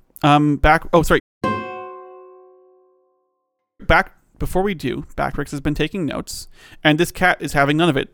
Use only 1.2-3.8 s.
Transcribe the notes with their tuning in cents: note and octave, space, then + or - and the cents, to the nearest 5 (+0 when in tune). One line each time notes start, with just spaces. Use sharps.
F#4 +0 C5 +0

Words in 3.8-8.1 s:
Back before we do, Backrix has been taking notes, and this cat is having none of it.